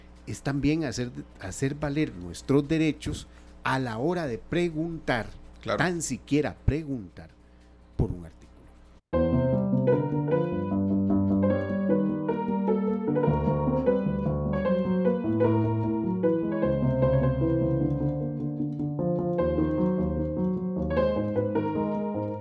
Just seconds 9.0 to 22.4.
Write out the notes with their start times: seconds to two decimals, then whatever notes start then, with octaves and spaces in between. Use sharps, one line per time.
9.13 E2 C5
9.32 C3
9.52 G3
9.72 C3
9.87 B4
9.92 D3 A#4
10.12 D3
10.28 A#4
10.31 F3 B4
10.52 G2
10.71 G2
10.90 G2
11.10 G2
11.30 G2
11.43 C5
11.50 G3 C#5
11.70 G3
11.89 D#3 B4
12.09 G3
12.28 A#3 A#4
12.48 G3
12.68 A#3 A4
12.87 A#3
13.07 D3 A#4
13.15 B4
13.23 D2 A#4
13.47 D2
13.67 C4
13.86 G3 B4
14.06 D2
14.26 D2
14.46 G3
14.53 C#5
14.65 F#3 C5
14.85 F#3
15.05 A#3 B4
15.24 A2
15.40 B4
15.44 A2 A#4
15.64 A2
15.83 A2
16.03 F#3
16.23 E3 B4
16.43 G#3
16.52 C#5
16.62 C#2 C5
16.82 C3
17.02 C#2 C5
17.13 C#5
17.21 C3 C5
17.41 E3
17.61 C#2
17.81 D3
18.01 D3
18.20 A#3
18.40 D3
18.60 D3
18.79 D3
18.99 F3
19.19 F3
19.38 D#2 C5
19.58 D#3
19.78 F#3
19.98 D#2
20.17 D#3
20.37 F#3
20.56 F#3
20.76 D#2
20.90 C#5
20.96 G#3 C5
21.16 G#2 C5
21.36 G#2 B4
21.55 D#3 A#4
21.75 G#3
21.95 G#3
22.14 G#2